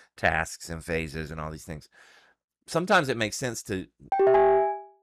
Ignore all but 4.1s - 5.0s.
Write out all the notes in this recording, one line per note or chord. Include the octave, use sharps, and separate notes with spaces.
G5
G4
E5
G#5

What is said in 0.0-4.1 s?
tasks and phases and all these things. Sometimes it makes sense to